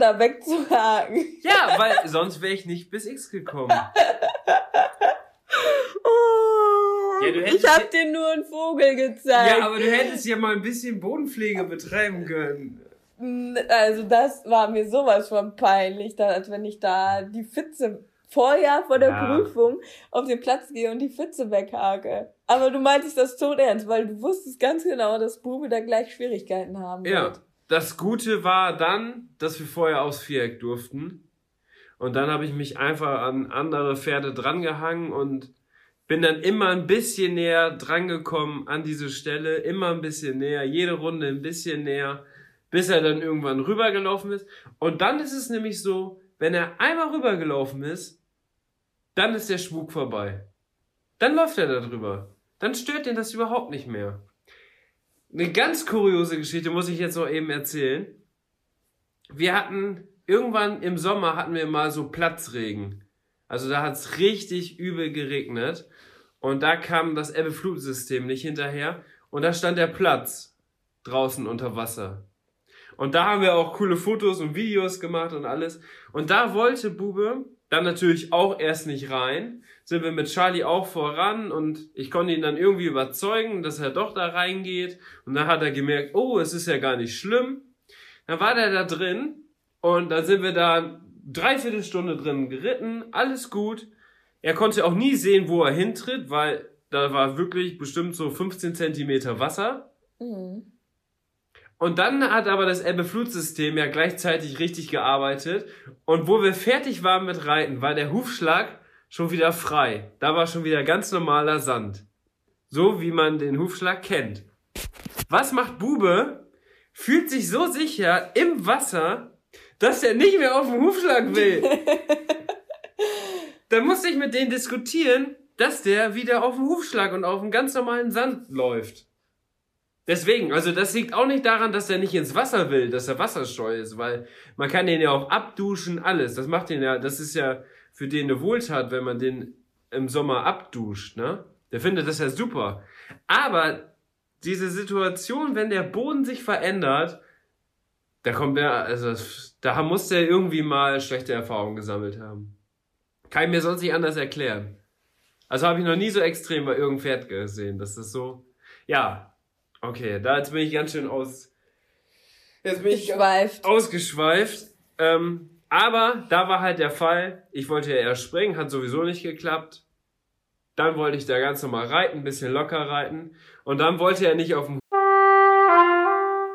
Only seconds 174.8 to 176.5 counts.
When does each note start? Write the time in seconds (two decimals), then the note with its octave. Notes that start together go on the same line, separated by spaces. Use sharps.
174.93 G4
175.68 F4
176.05 G4